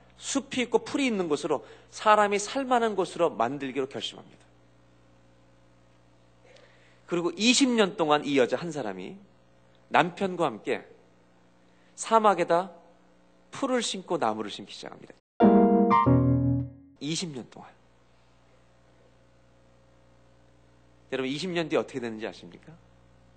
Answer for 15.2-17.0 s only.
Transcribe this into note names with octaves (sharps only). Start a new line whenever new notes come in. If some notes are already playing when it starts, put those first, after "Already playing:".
G3 G#3 A#3 E4 A#4 F5
A#5 C6 D6
E2 B2 C#4